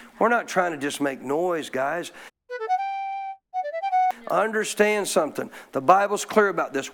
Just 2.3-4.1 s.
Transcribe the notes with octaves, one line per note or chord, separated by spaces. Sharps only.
B4
A4
F#5
G5
F#5
D5
E5
G5
F#5